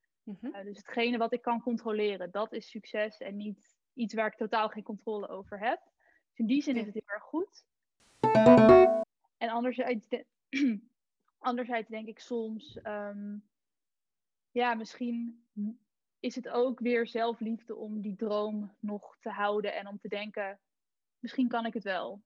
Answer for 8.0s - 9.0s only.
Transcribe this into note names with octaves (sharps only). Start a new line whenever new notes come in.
A4
A3
B3
A3
F#4